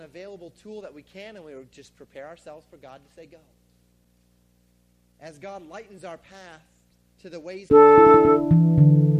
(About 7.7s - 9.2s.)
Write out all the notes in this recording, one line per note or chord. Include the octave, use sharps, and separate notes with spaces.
D4 A4
E4
D4
E4
D4
E3
D3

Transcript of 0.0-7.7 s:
available tool that we can, and we just prepare ourselves for God to say go. As God lightens our path to the ways